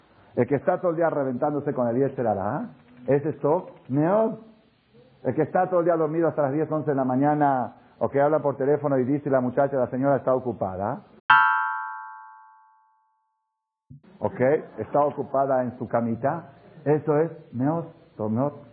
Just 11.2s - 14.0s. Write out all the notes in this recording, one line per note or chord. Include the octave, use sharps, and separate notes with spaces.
A5 B5 C#6 E6 F6 G6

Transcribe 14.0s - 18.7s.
ok, está ocupada en su camita, eso es meot, todo